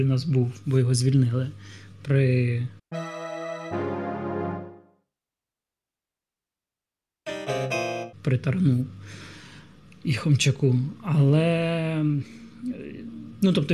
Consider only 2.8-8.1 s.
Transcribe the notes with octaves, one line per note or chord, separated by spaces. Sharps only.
E3 D#5 E5 B6
G2 C#3 F3 G#3 F4
G3 D4 D#4
C2 C#3 G#3 C4 G4
A#2 E3 C5 D#6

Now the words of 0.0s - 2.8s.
у нас був, бо його звільнили при